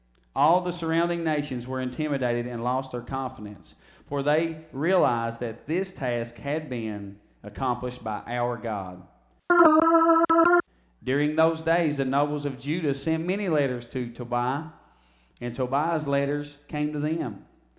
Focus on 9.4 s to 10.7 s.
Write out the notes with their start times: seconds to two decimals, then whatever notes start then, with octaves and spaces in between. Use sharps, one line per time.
9.50 F4
9.59 E4
9.65 D#4
9.82 E4
10.30 E4
10.45 F4